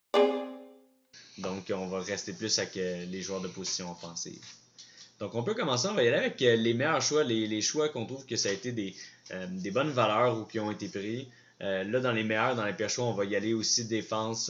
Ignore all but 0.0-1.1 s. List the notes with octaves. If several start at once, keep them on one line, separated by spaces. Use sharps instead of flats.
C4 G#4 D5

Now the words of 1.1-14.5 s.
Donc, on va rester plus avec euh, les joueurs de position offensive. Donc, on peut commencer, on va y aller avec les meilleurs choix, les, choix qu'on trouve que ça a été des, des bonnes valeurs ou qui ont été pris. Euh, là, dans les meilleurs, dans les pires choix, on va y aller aussi défense,